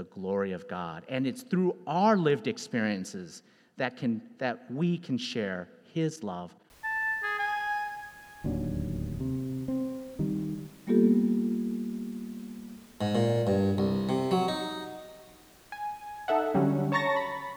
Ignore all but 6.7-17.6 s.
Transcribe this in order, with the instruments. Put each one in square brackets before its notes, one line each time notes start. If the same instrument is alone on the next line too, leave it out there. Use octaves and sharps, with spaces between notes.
[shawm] A5
G#4
G#5
[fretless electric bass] D1 D#2 F#3 D4
C3
C4
D#3 G3
[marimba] G3 A#3 B3 F4 G4 A4
[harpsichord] G#2
A#2
G2
C2
C3
F#3
D#4
[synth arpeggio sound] G#5
D#4 A4 E5 F#5
D3 F#3 G3 C#4
C#5 A5 A#5 C#6 A6 A#6
B5